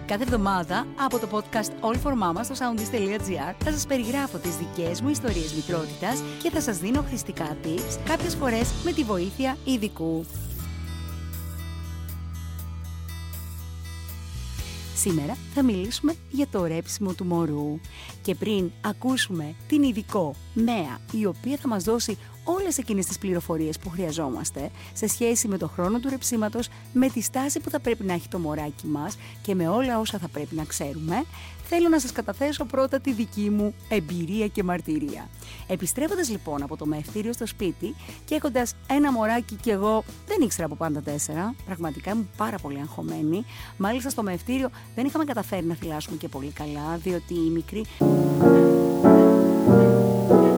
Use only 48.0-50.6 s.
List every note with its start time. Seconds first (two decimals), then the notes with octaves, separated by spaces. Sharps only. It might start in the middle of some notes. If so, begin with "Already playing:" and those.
Already playing: D3 F3 G#3 C#4 F4
48.40 F3 A#3 C#4
49.04 F#3 A3 C#4 E4
49.66 B2 G3 A#3
50.29 F#3 B3 E4 G#4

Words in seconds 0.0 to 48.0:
Κάθε εβδομάδα από το podcast All for Mama στο soundist.gr θα σας περιγράφω τις δικές μου ιστορίες μητρότητα και θα σας δίνω χρηστικά tips, κάποιες φορές με τη βοήθεια ειδικού. Σήμερα θα μιλήσουμε για το ρέψιμο του μωρού. Και πριν ακούσουμε την ειδικό Μέα, η οποία θα μας δώσει όλες εκείνες τις πληροφορίες που χρειαζόμαστε σε σχέση με το χρόνο του ρεψίματος, με τη στάση που θα πρέπει να έχει το μωράκι μας και με όλα όσα θα πρέπει να ξέρουμε, θέλω να σας καταθέσω πρώτα τη δική μου εμπειρία και μαρτυρία. Επιστρέφοντας λοιπόν από το μευτήριο στο σπίτι και έχοντας ένα μωράκι και εγώ δεν ήξερα από πάντα τέσσερα, πραγματικά ήμουν πάρα πολύ αγχωμένη. Μάλιστα στο μευτήριο δεν είχαμε καταφέρει να θυλάσουμε και πολύ καλά, διότι η μικρή